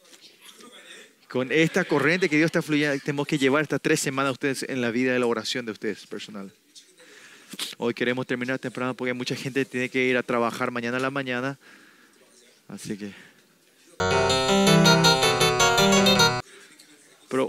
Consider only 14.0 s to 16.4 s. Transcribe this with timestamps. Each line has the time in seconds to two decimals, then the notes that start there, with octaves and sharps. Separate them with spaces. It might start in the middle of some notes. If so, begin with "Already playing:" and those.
Already playing: F#2
14.11 C3
14.30 C4
14.49 G3
14.67 E3 A4
14.85 C3 A#4
15.04 C4 A#4
15.22 B2 A4
15.41 B2 A4
15.60 A#3 C#5
15.78 G3 D5
15.92 C#5
15.97 B2
16.06 C5
16.16 B2 A#4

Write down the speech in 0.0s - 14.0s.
Con esta corriente que Dios está fluyendo, tenemos que llevar estas tres semanas ustedes en la vida de la oración de ustedes personal. Hoy queremos terminar temprano porque mucha gente tiene que ir a trabajar mañana a la mañana. Así que.